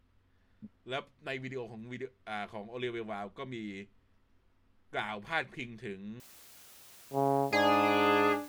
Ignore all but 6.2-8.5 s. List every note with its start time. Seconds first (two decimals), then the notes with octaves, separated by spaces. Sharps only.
7.14 C#3
7.52 G#2 D4 G#4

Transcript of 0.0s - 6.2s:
แล้วในวิดีโอของวิดีโออ่าของโอลิเวียวาลก็มีกล่าวพาดพิงถึง